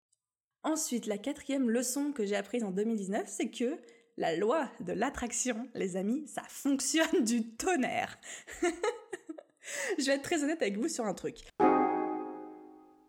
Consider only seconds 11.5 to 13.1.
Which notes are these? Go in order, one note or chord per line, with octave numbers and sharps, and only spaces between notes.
C4 D#4 F#4 G#4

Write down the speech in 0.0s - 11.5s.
Ensuite, la quatrième leçon que j'ai apprise en 2019, c'est que la loi de l'attraction, les amis, ça fonctionne du tonnerre. je vais être très honnête avec vous sur un truc.